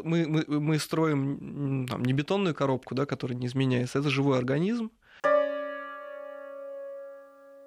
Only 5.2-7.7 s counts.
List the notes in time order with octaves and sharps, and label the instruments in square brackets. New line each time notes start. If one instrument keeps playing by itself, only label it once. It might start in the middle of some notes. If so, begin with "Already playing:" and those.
[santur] C#4 D5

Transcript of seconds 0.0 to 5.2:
мы, мы, мы строим там, не бетонную коробку, да, которая не изменяется, это живой организм,